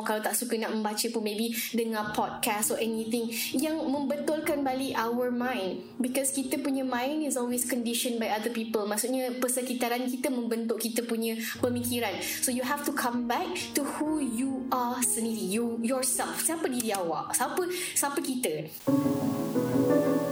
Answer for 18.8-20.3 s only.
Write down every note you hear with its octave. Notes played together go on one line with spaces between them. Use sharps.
D3 C#4 C#5
E2
D2
E3
B2 B3 B4
E2 C#4 C#5
E3 D4 D5
C#4 C#5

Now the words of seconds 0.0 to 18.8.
Kalau tak suka nak membaca pun maybe dengar podcast or anything yang membetulkan balik our mind. Because kita punya mind is always conditioned by other people. Maksudnya persekitaran kita membentuk kita punya pemikiran. So you have to come back to who you are sendiri. You yourself. Siapa diri awak? Siapa siapa kita?